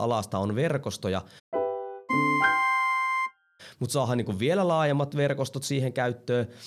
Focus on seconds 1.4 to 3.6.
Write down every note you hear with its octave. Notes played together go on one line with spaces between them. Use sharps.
G4 B4 E5
D3 C4 C6
G5 F6 G6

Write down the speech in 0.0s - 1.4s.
alasta, on verkostoja,